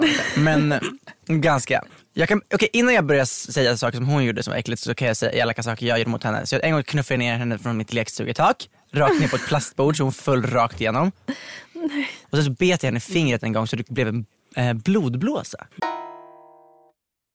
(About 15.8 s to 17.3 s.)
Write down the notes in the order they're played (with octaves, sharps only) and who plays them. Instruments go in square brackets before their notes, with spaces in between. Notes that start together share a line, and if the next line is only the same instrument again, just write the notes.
[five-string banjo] D#3 E4 F4 F#5 A#5